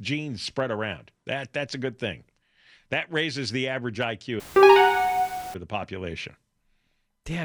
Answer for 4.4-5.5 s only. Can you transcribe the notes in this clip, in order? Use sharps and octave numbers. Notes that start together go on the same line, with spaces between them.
G4
G#5
A#5
F#5